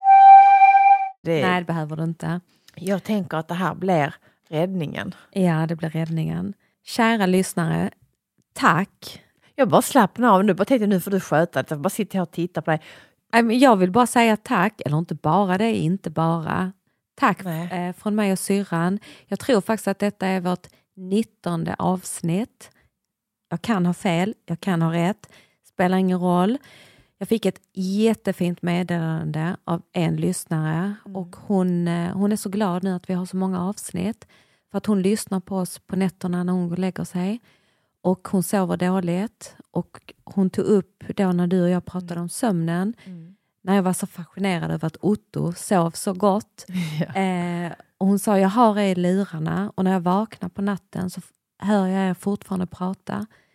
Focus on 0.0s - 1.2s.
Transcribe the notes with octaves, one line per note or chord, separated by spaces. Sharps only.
G5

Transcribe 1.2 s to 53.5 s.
Det, Nej, det behöver du inte. Jag tänker att det här blir räddningen. Ja, det blir räddningen. Kära lyssnare, tack. Jag bara slappnar av nu. Bara tänkte nu får du sköta det. Jag bara sitter här och tittar på dig. Jag vill bara säga tack, eller inte bara det, inte bara. Tack Nej. eh, från mig och syrran. Jag tror faktiskt att detta är vårt 19 avsnitt. Jag kan ha fel, jag kan ha rätt, spelar ingen roll. Jag fick ett jättefint meddelande av en lyssnare och hon, eh, hon är så glad nu att vi har så många avsnitt. För att hon lyssnar på oss på nätterna när hon går och lägger sig. Och hon sover dåligt. Och hon tog upp då när du och jag pratade om sömnen. När jag var så fascinerad över att Otto sov så gott. Eh, och hon sa, jag har er i lurarna och när jag vaknar på natten så hör jag er fortfarande prata.